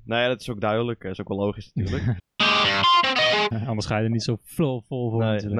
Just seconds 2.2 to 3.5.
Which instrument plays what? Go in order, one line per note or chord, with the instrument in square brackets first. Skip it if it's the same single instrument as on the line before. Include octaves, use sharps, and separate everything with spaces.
[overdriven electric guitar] G#3 G4
G2
F5 C6
C4
B3 D#5
G#3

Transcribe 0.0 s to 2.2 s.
Nou ja, dat is ook duidelijk. Dat is ook wel logisch natuurlijk.